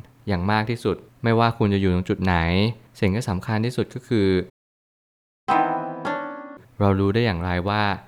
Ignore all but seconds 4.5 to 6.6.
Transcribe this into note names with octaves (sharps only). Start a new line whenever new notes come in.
D#3 E3 B3 C4
C#4 D4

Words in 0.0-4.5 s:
อย่างมากที่สุด ไม่ว่าคุณจะอยู่ตรงจุดไหนสิ่งที่สำคัญที่สุดก็คือ